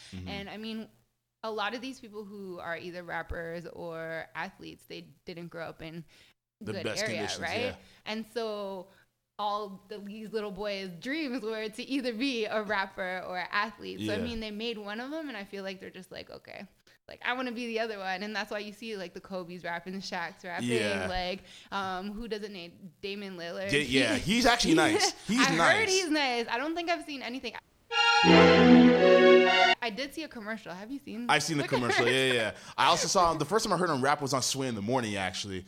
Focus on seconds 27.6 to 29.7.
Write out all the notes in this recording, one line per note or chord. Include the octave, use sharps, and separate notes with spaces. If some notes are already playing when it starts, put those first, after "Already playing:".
A#4 G#5 A#5 F6
F2 E4 G4 A4 B4 C6
B3
F#4 C#5
F5 F#5 A#5